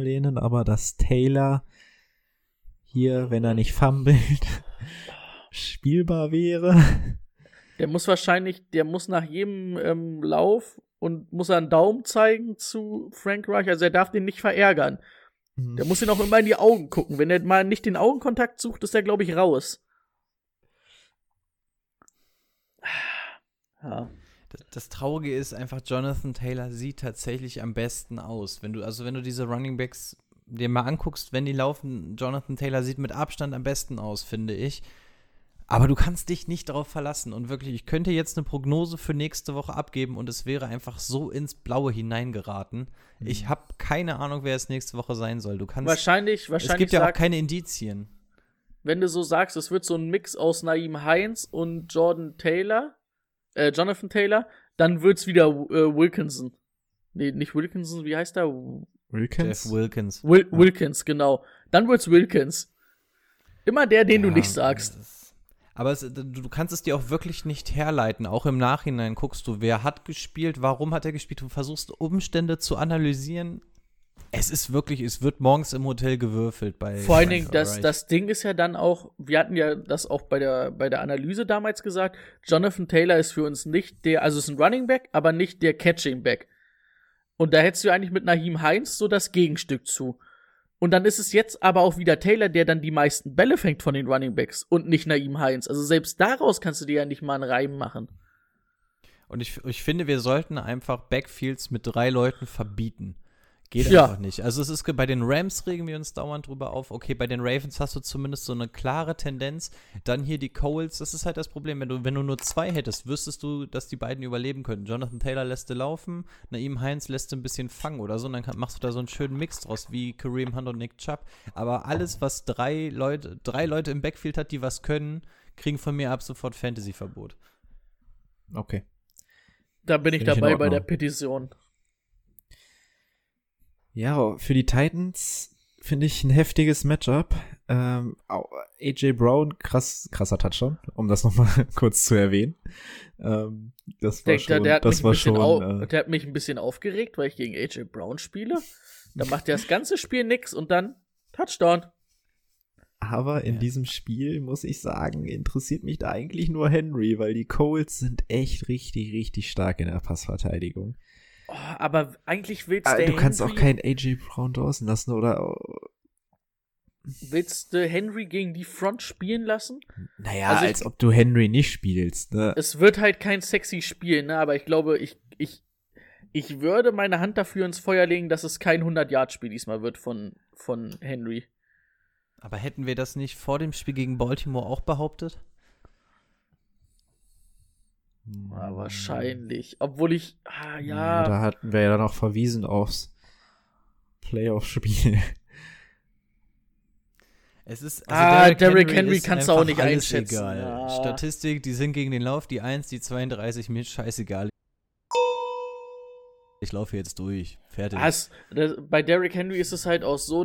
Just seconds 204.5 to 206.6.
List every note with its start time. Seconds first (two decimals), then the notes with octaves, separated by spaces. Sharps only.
205.11 B4 A#5 B5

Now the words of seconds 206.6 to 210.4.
ich laufe jetzt durch. Fertig. Hast, das, bei Derrick Henry ist es halt auch so,